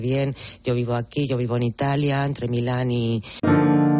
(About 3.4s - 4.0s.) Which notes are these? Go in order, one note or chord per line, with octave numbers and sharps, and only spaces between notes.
D3 F3 A#3 D#4